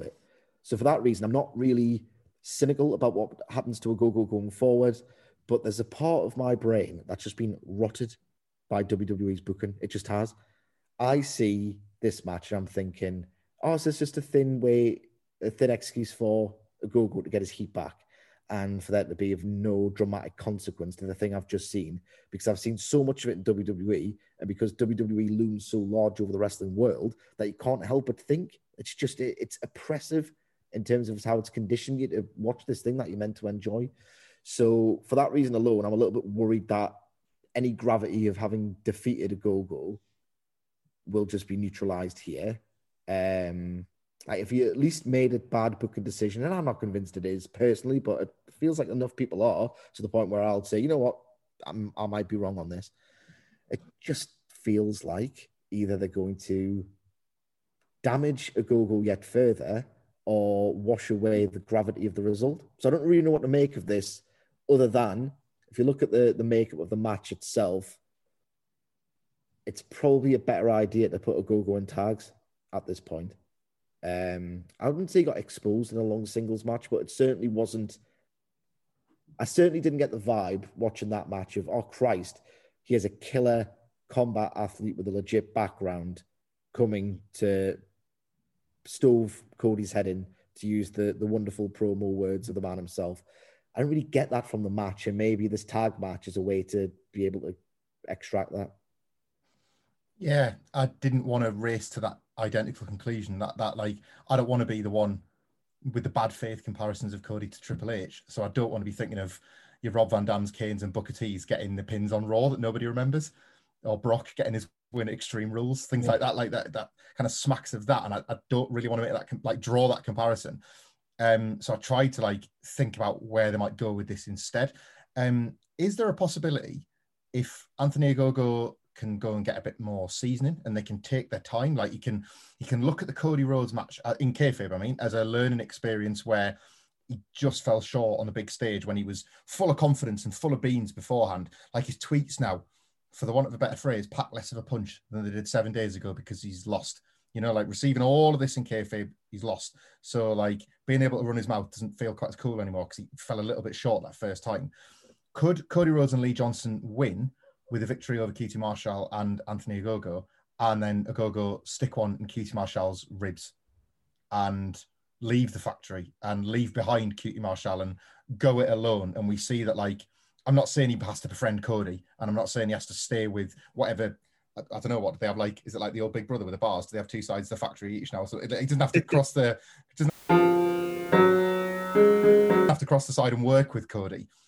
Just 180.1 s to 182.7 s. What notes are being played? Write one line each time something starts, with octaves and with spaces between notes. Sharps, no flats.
F3
F#3
G#3
G#3
F#3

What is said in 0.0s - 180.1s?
it. So for that reason, I'm not really cynical about what happens to Ogogo going forward, but there's a part of my brain that's just been rotted by WWE's booking. It just has. I see this match and I'm thinking, oh, is this just a thin way, a thin excuse for Ogogo to get his heat back? and for that to be of no dramatic consequence to the thing I've just seen, because I've seen so much of it in WWE, and because WWE looms so large over the wrestling world that you can't help but think it's just it's oppressive in terms of how it's conditioned you to watch this thing that you're meant to enjoy. So for that reason alone, I'm a little bit worried that any gravity of having defeated Ogogo will just be neutralized here. Um, like if you at least made a bad booking decision, and I'm not convinced it is personally, but it feels like enough people are to the point where I'll say, you know what, I'm, I might be wrong on this. It just feels like either they're going to damage Ogogo yet further or wash away the gravity of the result. So I don't really know what to make of this, other than if you look at the, the makeup of the match itself, it's probably a better idea to put Ogogo in tags at this point. Um, I wouldn't say he got exposed in a long singles match, but it certainly wasn't. I certainly didn't get the vibe watching that match of, oh Christ, he has a killer combat athlete with a legit background coming to stove Cody's head in, to use the, the wonderful promo words of the man himself. I don't really get that from the match, and maybe this tag match is a way to be able to extract that. Yeah, I didn't want to race to that identical conclusion. That that like I don't want to be the one with the bad faith comparisons of Cody to Triple H. So I don't want to be thinking of your Rob Van Dams, Kanes and Booker T's getting the pins on Raw that nobody remembers, or Brock getting his win Extreme Rules, things yeah. like that. Like that, that kind of smacks of that. And I, I don't really want to make that like draw that comparison. Um, so I tried to like think about where they might go with this instead. Um, is there a possibility if Anthony Ogogo can go and get a bit more seasoning and they can take their time? Like you can, you can look at the Cody Rhodes match uh, in kayfabe, I mean, as a learning experience where he just fell short on the big stage when he was full of confidence and full of beans beforehand. Like his tweets now, for the want of a better phrase, pack less of a punch than they did seven days ago because he's lost you know, like receiving all of this in kayfabe, he's lost. So like being able to run his mouth doesn't feel quite as cool anymore because he fell a little bit short that first time. Could Cody Rhodes and Lee Johnson win with a victory over QT Marshall and Anthony Ogogo, and then Ogogo stick one in QT Marshall's ribs and leave the factory and leave behind QT Marshall and go it alone? And we see that like I'm not saying he has to befriend Cody, and I'm not saying he has to stay with whatever I, I, don't know what they have like. Is it like the old Big Brother with the bars? Do they have two sides of the factory each now? So he doesn't have to cross the doesn't